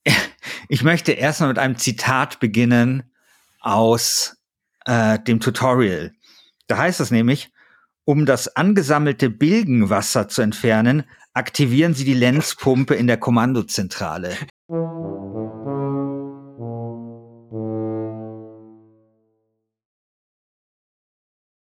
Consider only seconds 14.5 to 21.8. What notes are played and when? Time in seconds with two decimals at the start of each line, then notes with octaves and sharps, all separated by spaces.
14.71 E3
15.02 G2
15.33 A2
15.65 C#3
16.59 A#2
17.52 A2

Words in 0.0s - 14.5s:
Ich möchte erstmal mit einem Zitat beginnen aus äh, dem Tutorial. Da heißt es nämlich, um das angesammelte Bilgenwasser zu entfernen, aktivieren Sie die Lenzpumpe in der Kommandozentrale.